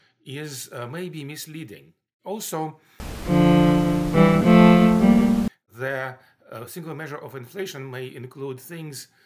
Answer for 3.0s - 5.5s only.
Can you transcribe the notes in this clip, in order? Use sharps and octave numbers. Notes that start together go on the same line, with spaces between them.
D3 F3
E3 G3
F3 A3
G3 A#3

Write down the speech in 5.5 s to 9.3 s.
the uh, single measure of inflation may include things